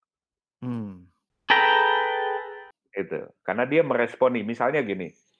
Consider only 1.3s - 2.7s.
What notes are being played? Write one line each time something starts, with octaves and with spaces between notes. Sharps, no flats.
G#4 A4 B4 G5 A#5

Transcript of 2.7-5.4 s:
Gitu. Karena dia meresponi, misalnya gini,